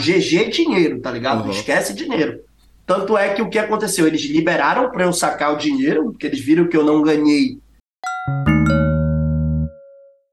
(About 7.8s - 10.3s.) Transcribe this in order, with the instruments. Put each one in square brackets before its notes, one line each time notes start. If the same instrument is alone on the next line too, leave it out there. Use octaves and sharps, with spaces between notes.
[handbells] F#5 F6
[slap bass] C#3
[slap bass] D#2 [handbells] A3 D#4 C#7
[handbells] C#5 F6